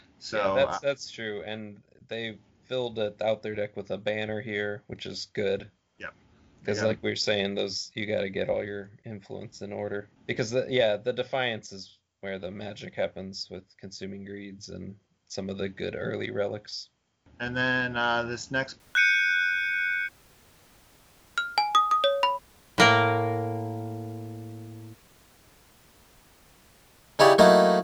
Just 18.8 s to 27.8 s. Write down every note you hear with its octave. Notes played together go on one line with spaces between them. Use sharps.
F#6 G6 C#7 D#7
F6
G#5
D#6
D#6
C#5
B5
A2 A#3 A#4
C#3 D#4 E4 G4 C#5 D5
F#3 A3 A#3 D#4 E4 D#5